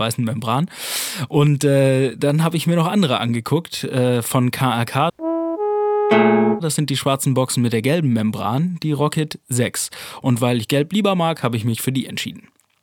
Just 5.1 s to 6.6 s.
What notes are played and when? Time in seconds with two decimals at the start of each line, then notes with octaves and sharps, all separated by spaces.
5.22 E4
5.57 G#4
6.11 A#2 A3